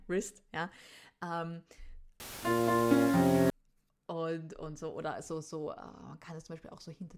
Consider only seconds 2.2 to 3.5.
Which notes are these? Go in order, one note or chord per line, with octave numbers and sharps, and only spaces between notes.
A#2 F4
F4
C#4
F2 C3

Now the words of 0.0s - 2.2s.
Wrist, ja. Ähm,